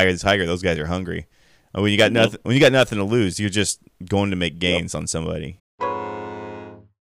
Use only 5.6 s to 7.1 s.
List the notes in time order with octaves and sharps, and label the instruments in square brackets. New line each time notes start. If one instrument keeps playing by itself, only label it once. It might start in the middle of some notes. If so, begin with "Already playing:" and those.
[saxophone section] F2 G#2 [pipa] B4 C#5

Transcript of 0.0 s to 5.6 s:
of the Tiger. Those guys are hungry. And when you got nothing, when you got nothing to lose, you're just going to make gains on somebody.